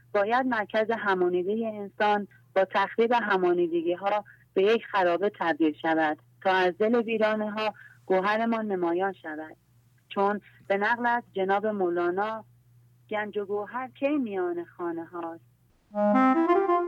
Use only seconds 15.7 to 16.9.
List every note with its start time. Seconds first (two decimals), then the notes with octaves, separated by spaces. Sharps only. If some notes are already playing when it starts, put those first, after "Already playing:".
15.93 G#3
16.14 C4
16.35 E4
16.47 F4
16.55 G4
16.68 F4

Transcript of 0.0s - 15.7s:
باید مرکز همانیده انسان با تخریب همانیدگی ها به یک خرابه تبدیل شود تا از دل ویرانه ها گوهرمان نمایان شود. چون به نقل از جناب مولانا گنج و گوهر کی میان خانه هاست